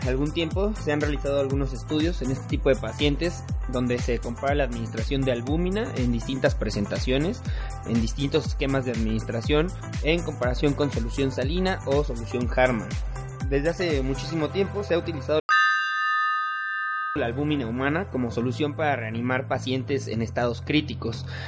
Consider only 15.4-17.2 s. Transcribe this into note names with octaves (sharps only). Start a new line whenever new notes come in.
D#6 G6 A6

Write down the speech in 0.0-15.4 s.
algún tiempo se han realizado algunos estudios en este tipo de pacientes donde se compara la administración de albúmina en distintas presentaciones, en distintos esquemas de administración, en comparación con solución salina o solución Harman desde hace muchísimo tiempo se ha utilizado